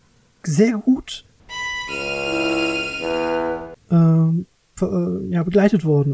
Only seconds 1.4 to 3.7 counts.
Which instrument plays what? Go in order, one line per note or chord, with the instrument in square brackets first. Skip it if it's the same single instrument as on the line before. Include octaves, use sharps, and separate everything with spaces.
[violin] B5
[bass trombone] C#2 [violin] F6 D#7
[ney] E4
[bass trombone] E2 [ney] B4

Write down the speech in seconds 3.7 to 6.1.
ähm, äh, ja, begleitet worden.